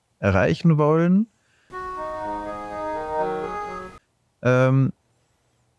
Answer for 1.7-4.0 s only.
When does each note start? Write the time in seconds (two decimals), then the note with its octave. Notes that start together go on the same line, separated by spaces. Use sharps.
1.72 F#4
1.97 D#4
2.20 G#2
2.45 G#4
2.70 D#4
2.94 D#3
3.18 F#3
3.42 G#4
3.66 F#3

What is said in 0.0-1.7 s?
erreichen wollen,